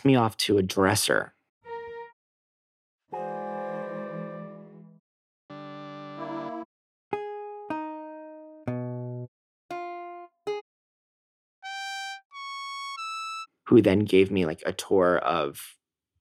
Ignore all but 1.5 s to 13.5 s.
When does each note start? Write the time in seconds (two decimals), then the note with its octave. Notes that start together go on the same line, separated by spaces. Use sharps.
1.65 A#4
3.12 E3 G#3 F#4 G#4 C5 D5
5.50 D3 G3 D4
6.18 A#3 E4
7.13 G#4
7.70 D#4
8.68 B2
9.70 F4
10.47 G#4
11.65 G5
12.34 C#6
12.98 E6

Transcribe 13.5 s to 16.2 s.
who then gave me like a tour of